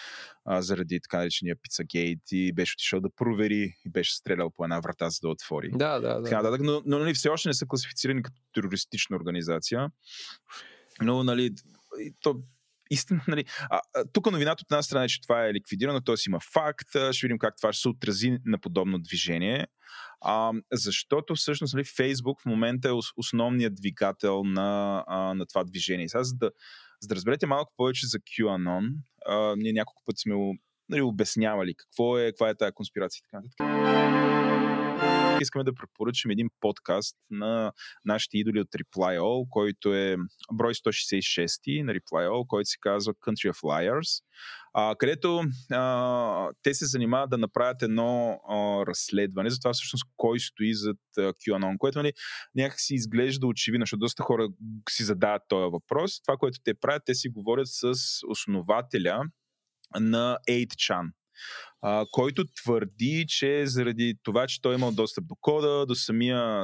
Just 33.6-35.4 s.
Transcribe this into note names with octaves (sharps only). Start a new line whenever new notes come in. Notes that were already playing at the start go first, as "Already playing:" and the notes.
Already playing: D3 A3 C4
E5 G5
D3 F3 C4 F5 A5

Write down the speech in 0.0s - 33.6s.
а, заради така наречения пицагейт и беше отишъл да провери и беше стрелял по една врата, за да отвори. Да, да, да. Така, да но, но нали, все още не са класифицирани като терористична организация. Но, нали, то истина, нали, а, тук новината от една страна е, че това е ликвидирано, т.е. има факт, ще видим как това ще се отрази на подобно движение, а, защото всъщност нали, Фейсбук в момента е основният двигател на, а, на това движение. Сега, за да, за да разберете малко повече за QAnon, а, ние няколко пъти сме нали, обяснявали какво е, каква е тази конспирация и така нататък.